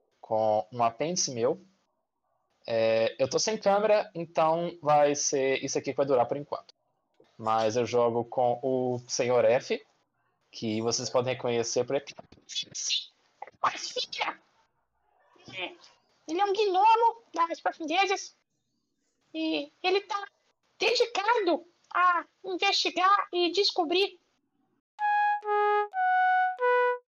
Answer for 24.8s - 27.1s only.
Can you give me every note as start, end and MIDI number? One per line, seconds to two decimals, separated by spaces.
25.00 25.35 80
25.45 25.82 68
25.96 26.52 78
26.61 26.93 71